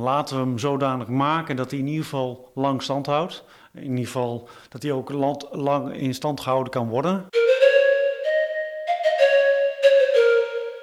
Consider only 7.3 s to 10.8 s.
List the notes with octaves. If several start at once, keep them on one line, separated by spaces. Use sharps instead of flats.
A#4
C5
C#5
D#5
F5
D#5
C#5
C#5
C5
A#4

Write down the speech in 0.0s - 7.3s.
laten we hem zodanig maken dat hij in ieder geval lang stand houdt in ieder geval dat die ook land, lang in stand gehouden kan worden.